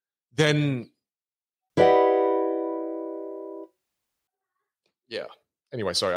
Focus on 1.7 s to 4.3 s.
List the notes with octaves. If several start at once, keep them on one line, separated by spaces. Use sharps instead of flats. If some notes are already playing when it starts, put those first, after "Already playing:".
E4 G4 B4 D5 D#5 F#5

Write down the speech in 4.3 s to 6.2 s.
yeah. Anyway, sorry.